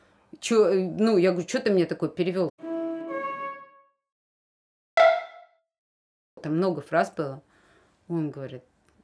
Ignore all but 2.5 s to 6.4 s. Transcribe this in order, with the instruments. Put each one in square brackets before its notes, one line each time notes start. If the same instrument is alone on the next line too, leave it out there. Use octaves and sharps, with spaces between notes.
[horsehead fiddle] E4
C#5
[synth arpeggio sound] E5 F5